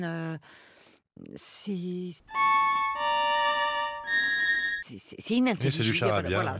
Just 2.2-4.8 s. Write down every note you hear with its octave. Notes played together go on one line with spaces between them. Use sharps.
A5 C#6
D5 A#5
G#6 A#6